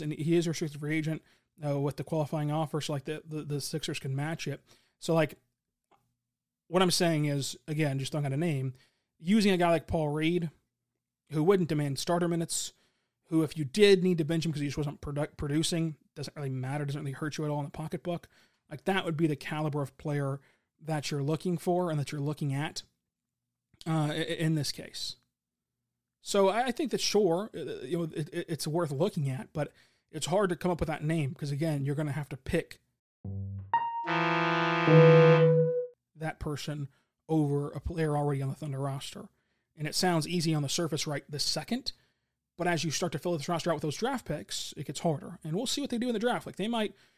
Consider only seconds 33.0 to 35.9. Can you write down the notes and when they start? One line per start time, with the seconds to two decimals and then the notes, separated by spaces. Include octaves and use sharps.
33.25 G2
33.74 A#5
34.06 E3 F3
34.87 D#3 B4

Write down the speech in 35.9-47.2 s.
that person over a player already on the Thunder roster. And it sounds easy on the surface right this second, but as you start to fill this roster out with those draft picks, it gets harder. And we'll see what they do in the draft. Like they might,